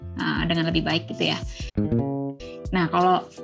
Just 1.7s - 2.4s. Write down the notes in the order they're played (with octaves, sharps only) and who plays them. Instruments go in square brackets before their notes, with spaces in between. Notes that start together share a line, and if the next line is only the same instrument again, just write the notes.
[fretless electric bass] G#2
D#3
A#2
C#3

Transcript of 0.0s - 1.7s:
uh, dengan lebih baik gitu ya.